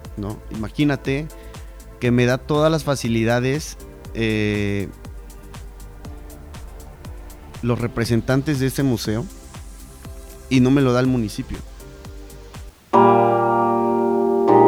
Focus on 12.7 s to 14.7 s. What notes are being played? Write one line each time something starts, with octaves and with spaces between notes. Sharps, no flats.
A#2 G3 A#3
A#2 G#3 D#4 G4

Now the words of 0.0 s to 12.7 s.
¿no? Imagínate que me da todas las facilidades eh, los representantes de ese museo y no me lo da el municipio.